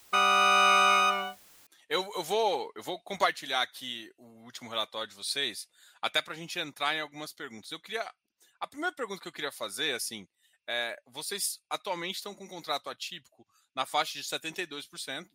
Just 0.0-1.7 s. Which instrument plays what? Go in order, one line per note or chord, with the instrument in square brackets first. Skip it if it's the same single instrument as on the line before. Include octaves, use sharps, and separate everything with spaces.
[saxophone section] G3 D5 F#5 [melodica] D#6